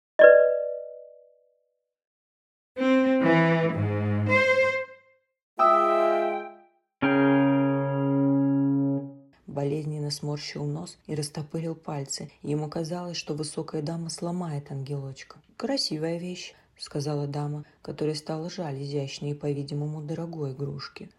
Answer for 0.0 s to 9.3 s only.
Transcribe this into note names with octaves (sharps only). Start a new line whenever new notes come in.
B4 D5 D#5
C4
E3
G#2
C5
G#3 F4 E5 G5 D#6 E6
C#3 C#4 G#4 A#4 G5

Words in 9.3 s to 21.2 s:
болезненно сморщил нос и растопырил пальцы. Ему казалось, что высокая дама сломает ангелочка. «Красивая вещь»,— сказала дама, которая стала жаль изящной и, по-видимому, дорогой игрушки.